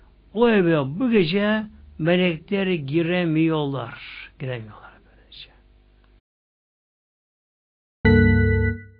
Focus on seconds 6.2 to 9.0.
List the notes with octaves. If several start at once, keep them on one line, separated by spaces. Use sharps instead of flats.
C#2 G2 A#3 A4 F#6 B6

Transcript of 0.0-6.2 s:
o eve bu gece melekler giremiyorlar. Giremiyorlar böylece.